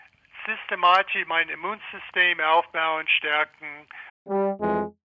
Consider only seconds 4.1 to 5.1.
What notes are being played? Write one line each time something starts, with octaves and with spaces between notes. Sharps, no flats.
G3
F2 E3 G3 G#3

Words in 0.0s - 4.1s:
systematisch mein Immunsystem aufbauen, stärken,